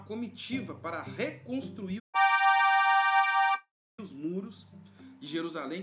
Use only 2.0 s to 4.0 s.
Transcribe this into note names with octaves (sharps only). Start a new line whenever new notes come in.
G5 A#5 D6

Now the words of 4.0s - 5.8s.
os muros de Jerusalém